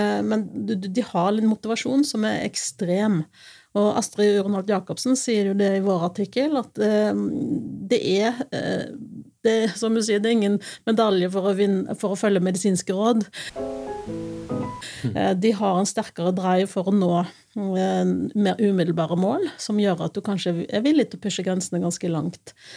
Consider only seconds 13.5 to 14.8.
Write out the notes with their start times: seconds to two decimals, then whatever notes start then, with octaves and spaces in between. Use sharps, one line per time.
13.56 C4 G#4 C5 C#5 E5
13.87 G4 G#4 G#5
14.06 A2 E3 B4
14.49 G#2 B2 D3 C4 B4 D#6
14.63 B5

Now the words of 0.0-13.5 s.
men de har en motivasjon som er ekstrem. Og Astrid Ronald Jacobsen sier jo det i vår artikkel, at eh, det er eh, det, som du sier, det er ingen medalje for å, vinne, for å følge medisinske råd.